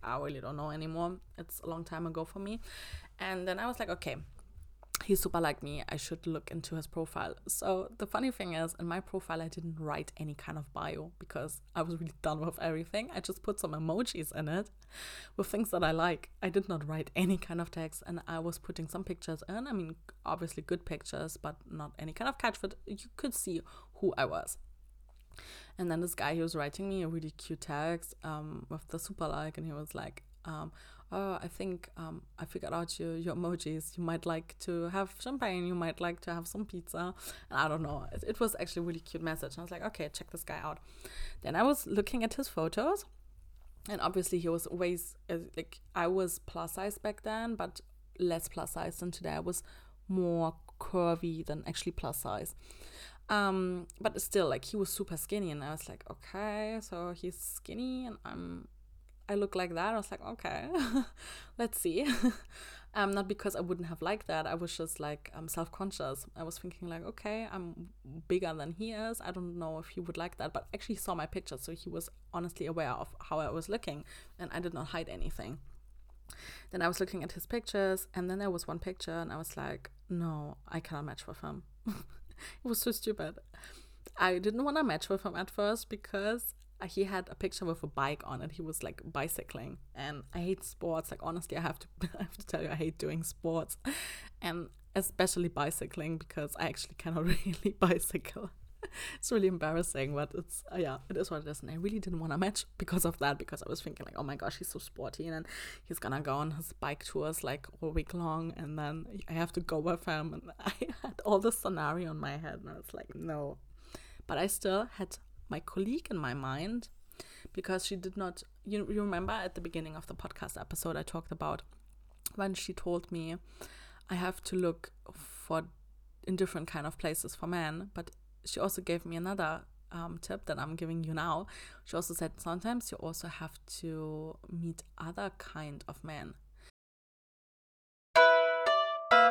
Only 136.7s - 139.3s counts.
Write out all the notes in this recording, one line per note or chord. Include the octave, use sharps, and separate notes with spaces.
E4 B4
D5
A#3 B4 E5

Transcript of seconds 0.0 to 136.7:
I really don't know anymore. It's a long time ago for me. And then I was like, okay, he's super like me. I should look into his profile. So the funny thing is, in my profile, I didn't write any kind of bio because I was really done with everything. I just put some emojis in it with things that I like. I did not write any kind of text, and I was putting some pictures in. I mean, obviously good pictures, but not any kind of catch. But you could see who I was. And then this guy, he was writing me a really cute text um, with the super like, and he was like, um, oh, I think um, I figured out your, your emojis. You might like to have champagne. You might like to have some pizza. And I don't know. It, it was actually a really cute message. And I was like, okay, check this guy out. Then I was looking at his photos. And obviously, he was always uh, like, I was plus size back then, but less plus size than today. I was more curvy than actually plus size. Um, but still, like, he was super skinny. And I was like, okay, so he's skinny and I'm I look like that. I was like, okay, let's see. um, not because I wouldn't have liked that. I was just like I'm self conscious. I was thinking like, okay, I'm bigger than he is. I don't know if he would like that, but actually he saw my picture, so he was honestly aware of how I was looking, and I did not hide anything. Then I was looking at his pictures, and then there was one picture, and I was like, no, I cannot match with him. it was so stupid. I didn't want to match with him at first because he had a picture with a bike on it. He was like bicycling, and I hate sports. Like honestly, I have to I have to tell you, I hate doing sports, and especially bicycling because I actually cannot really bicycle. it's really embarrassing, but it's uh, yeah, it is what it is. And I really didn't want to match because of that because I was thinking like, oh my gosh, he's so sporty, and then he's gonna go on his bike tours like all week long, and then I have to go with him, and I had all this scenario in my head, and I was like, no. But I still had my colleague in my mind because she did not you, you remember at the beginning of the podcast episode I talked about when she told me I have to look for in different kind of places for men but she also gave me another um, tip that I'm giving you now. She also said sometimes you also have to meet other kind of men